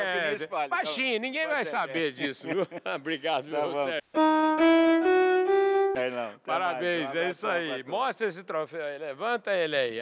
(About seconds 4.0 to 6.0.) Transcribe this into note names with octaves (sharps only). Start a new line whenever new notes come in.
D#4
E4
F#4
G4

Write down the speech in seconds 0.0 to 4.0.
que não espalha. É, baixinho, ninguém Pode vai ser. saber disso, viu? Obrigado, viu, Tá bom, Sérgio?